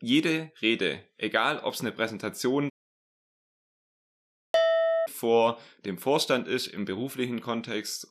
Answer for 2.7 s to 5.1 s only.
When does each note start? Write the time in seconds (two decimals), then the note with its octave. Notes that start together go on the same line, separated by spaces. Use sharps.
4.54 E5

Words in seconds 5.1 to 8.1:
vor dem Vorstand ist im beruflichen Kontext